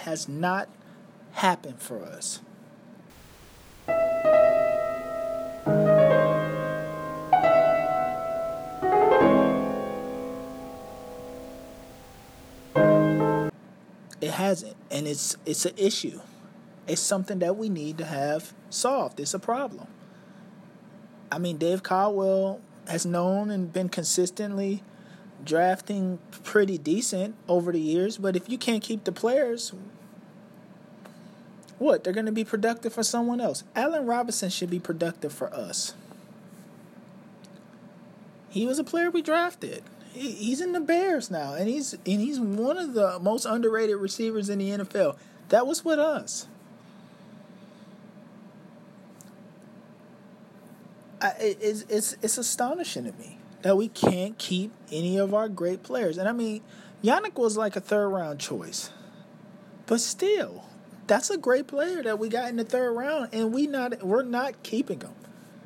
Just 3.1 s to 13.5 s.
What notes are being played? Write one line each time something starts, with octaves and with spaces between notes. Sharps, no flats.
E5
D#5
E5
D#3 G#3 D#4
D#5
C#5
C5
F#5
E5
F#4
G#4
A4
C5
E3 G#3 C4 C#5
D#3 G#3 D#4 C5
A4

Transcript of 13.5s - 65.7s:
It hasn't, and it's it's an issue. It's something that we need to have solved. It's a problem. I mean, Dave Caldwell has known and been consistently drafting pretty decent over the years, but if you can't keep the players, what? They're going to be productive for someone else. Allen Robinson should be productive for us. He was a player we drafted. He, he's in the Bears now, and he's and he's one of the most underrated receivers in the NFL. That was with us. I, it's, it's it's astonishing to me that we can't keep any of our great players. And I mean, Yannick was like a third round choice, but still, that's a great player that we got in the third round, and we not we're not keeping him